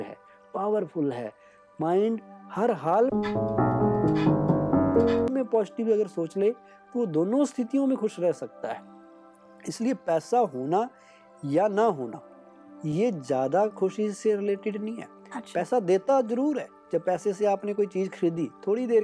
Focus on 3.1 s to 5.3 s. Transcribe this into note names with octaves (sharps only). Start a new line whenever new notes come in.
G#3
A2
B1
G#3
D#3
G1
G1
F#2
A#3